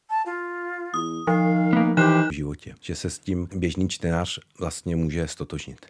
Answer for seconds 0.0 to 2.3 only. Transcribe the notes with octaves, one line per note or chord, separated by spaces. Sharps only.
A5
F4
E2 D#6
D#3 F3 F5
A#3 B3
D#3 E3 D#4 G4 C5 F#6 E7